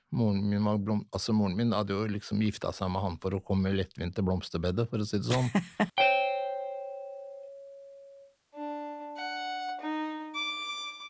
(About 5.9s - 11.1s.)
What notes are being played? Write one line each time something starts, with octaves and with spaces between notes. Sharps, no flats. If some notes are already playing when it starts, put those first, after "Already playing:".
C5 C#5 G5
D4
F#5
D#4
D6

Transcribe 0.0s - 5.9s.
Moren min, blom, altså moren min hadde jo liksom gifta seg med han for å komme lettvint til blomsterbedet, for å si det sånn.